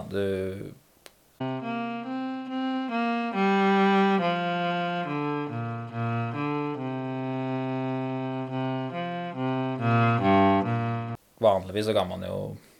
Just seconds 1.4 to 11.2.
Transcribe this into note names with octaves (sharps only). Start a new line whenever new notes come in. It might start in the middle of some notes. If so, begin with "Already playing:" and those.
Already playing: C3
A#3
C4
C4
A#3
G3
F3
D3
A#2
A#2
D3
C3
C3
F3
C3
A#2
G2
A#2